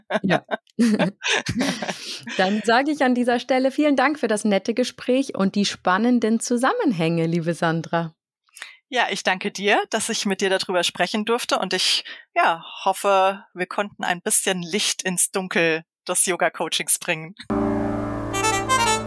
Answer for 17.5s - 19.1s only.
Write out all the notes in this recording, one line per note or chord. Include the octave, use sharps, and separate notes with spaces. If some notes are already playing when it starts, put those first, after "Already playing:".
Already playing: A1 A2 G3 D4 G4
G4
A4
G4
C5
A#4
A4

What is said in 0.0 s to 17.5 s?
Ja. Dann sage ich an dieser Stelle vielen Dank für das nette Gespräch und die spannenden Zusammenhänge, liebe Sandra. Ja, ich danke dir, dass ich mit dir darüber sprechen durfte und ich ja, hoffe, wir konnten ein bisschen Licht ins Dunkel des Yoga-Coachings bringen.